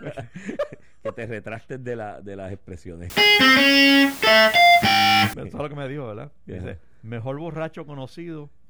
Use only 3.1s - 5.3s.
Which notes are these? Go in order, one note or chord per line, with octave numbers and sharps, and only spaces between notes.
G#4
C4
C#4
A4 E5
F5
G#2 G5